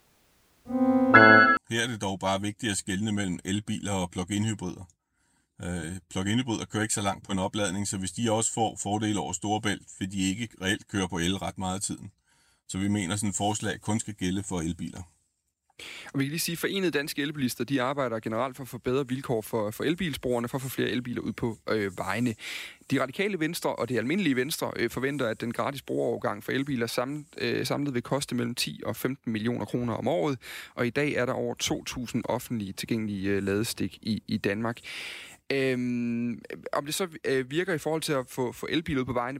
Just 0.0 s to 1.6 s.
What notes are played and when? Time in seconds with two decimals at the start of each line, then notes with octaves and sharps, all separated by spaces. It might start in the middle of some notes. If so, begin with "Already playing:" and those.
0.69 B3 C4
1.14 A2 E6 F#6 G#6 C7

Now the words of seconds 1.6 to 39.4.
Her er det dog bare vigtigt at skelne mellem elbiler og plug-in hybrider. Øh, plug-in hybrider kører ikke så langt på en opladning, så hvis de også får fordele over Storebælt, vil de ikke reelt køre på el ret meget af tiden. Så vi mener, at sådan et forslag kun skal gælde for elbiler. Og vi kan lige sige, at Forenede Danske Elbilister, de arbejder generelt for at få bedre vilkår for, for elbilsbrugerne, for at få flere elbiler ud på øh, vejene. De radikale venstre og det almindelige venstre øh, forventer, at den gratis brugerovergang for elbiler samlet, øh, samlet vil koste mellem 10 og 15 millioner kroner om året. Og i dag er der over 2.000 offentlige tilgængelige øh, ladestik i, i Danmark. Øhm, om det så øh, virker i forhold til at få, få elbiler ud på vejene,